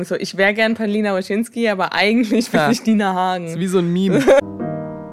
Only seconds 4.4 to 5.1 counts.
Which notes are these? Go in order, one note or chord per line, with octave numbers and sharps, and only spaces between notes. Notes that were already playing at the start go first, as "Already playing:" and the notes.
Already playing: G2 D#3 D#4
D#3 A#3 D#4